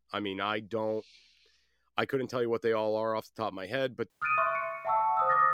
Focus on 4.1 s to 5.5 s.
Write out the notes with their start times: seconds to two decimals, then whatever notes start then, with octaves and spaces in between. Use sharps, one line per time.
4.22 D#6 F6 F#6 A6 D7 D#7
4.38 E5 C6 C#6
4.55 C#7
4.85 E5 F#5 A5 C#6 E6
5.17 C5 D#6 E6
5.29 D6 D#6 F6 A6 A#6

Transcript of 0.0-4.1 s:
I mean, I don't, I couldn't tell you what they all are off the top of my head, but